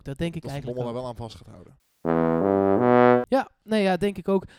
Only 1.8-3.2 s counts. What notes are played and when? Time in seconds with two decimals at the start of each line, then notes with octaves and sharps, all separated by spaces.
2.05 E2
2.42 G2
2.78 B2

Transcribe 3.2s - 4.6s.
Ja, nee, ja, denk ik ook.